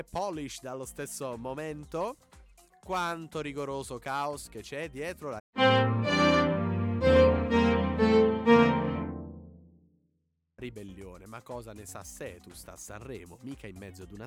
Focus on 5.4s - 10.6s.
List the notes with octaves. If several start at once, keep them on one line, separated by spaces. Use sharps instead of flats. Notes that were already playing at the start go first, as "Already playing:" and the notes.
A2 G3 A#3 C4 C5
E2 E3 G3 C4 D4 D5
G2 F3 A#3
E2 D3 G3 A#3 C4 C5
E2 D3 G3 A#3 C4 A#4
A2 G3 A3 C4 A4
E2 D3 F3 A3 A#3 C4 A#4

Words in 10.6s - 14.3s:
ribellione, ma cosa ne sa Setus a Sanremo? Mica in mezzo ad una